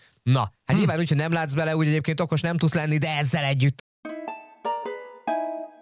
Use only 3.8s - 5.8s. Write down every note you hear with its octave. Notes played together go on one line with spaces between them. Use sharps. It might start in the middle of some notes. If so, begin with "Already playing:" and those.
D#4 E4
A5
A#4 D5 A#5
G#4 B4
D#4 E4 G#5